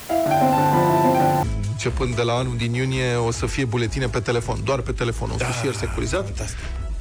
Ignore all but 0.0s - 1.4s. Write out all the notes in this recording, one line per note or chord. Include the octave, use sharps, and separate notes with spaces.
E4 F5
D3
G5
C4
A5
D3
F3 B5
E4
A5
C4
G5
D3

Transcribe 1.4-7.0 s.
începând de la anul din iunie o să fie buletine pe telefon, doar pe telefon, un da, fișier securizat. Fantastic.